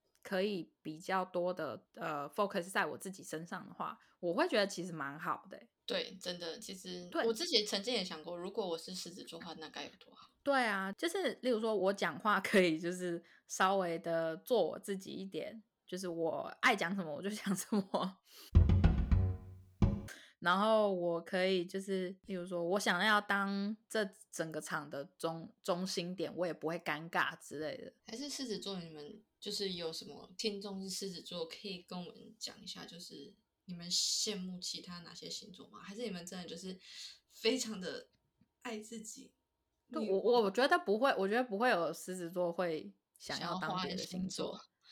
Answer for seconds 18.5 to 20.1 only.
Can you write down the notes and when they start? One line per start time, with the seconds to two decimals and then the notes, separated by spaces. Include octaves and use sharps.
18.55 E2
18.69 F#2
18.84 E2
18.98 E2
19.11 F#2
19.82 F#2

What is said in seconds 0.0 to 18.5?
可以比较多的呃 focus 在我自己身上的话，我会觉得其实蛮好的欸、对，真的，其实对我自己曾经也想过，如果我是狮子座的话，那该有多好。对啊，就是例如说，我讲话可以就是稍微的做我自己一点，就是我爱讲什么我就讲什么，